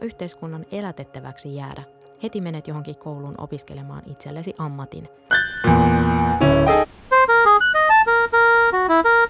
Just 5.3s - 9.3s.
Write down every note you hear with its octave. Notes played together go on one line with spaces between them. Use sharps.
F#6 G6 A6
E2 A#2
D1 C#4 E4
D#4 G#4 A4 D#5 G5
C5
A#4
G#4
F#6
D#5
A5
A#4
A#4
F#4
E4
A#4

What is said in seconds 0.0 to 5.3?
yhteiskunnan elätettäväksi jäädä. Heti menet johonkin kouluun opiskelemaan itsellesi ammatin,